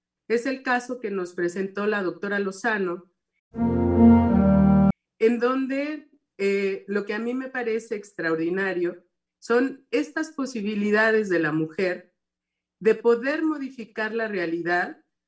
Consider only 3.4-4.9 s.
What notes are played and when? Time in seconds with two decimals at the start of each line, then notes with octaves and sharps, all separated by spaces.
3.55 F2 C3 A#3
3.94 A#3
4.32 D#2 G3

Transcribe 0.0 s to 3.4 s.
es el caso que nos presentó la doctora Lozano,